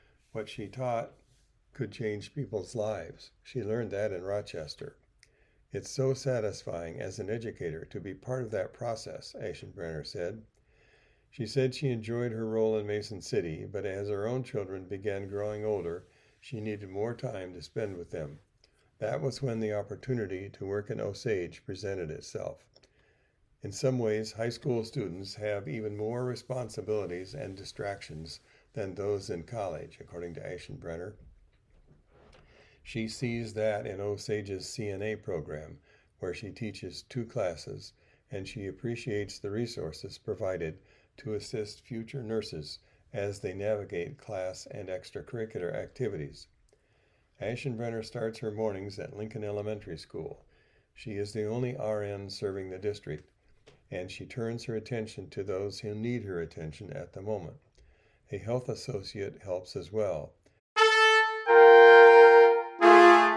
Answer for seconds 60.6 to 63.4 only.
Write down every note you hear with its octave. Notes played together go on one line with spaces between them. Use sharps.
A4
F4 A#4 G5
A3 F4 G#4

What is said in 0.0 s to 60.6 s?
What she taught could change people's lives. She learned that in Rochester. It's so satisfying as an educator to be part of that process, Aschenbrenner said. She said she enjoyed her role in Mason City, but as her own children began growing older, she needed more time to spend with them. That was when the opportunity to work in Osage presented itself. In some ways, high school students have even more responsibilities and distractions than those in college, according to Aschenbrenner. She sees that in Osage's CNA program, where she teaches two classes, and she appreciates the resources provided to assist future nurses as they navigate class and extracurricular activities. Aschenbrenner starts her mornings at Lincoln Elementary School. She is the only RN serving the district, and she turns her attention to those who need her attention at the moment. A health associate helps as well.